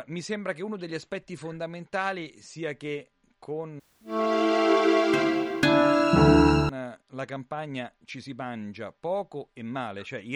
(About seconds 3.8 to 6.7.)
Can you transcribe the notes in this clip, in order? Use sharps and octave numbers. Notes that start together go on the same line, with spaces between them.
A3 E4 G4 F5
C5
D4 E4 G#5 E6 F6
D2 E3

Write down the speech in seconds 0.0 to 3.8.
mi sembra che uno degli aspetti fondamentali sia che con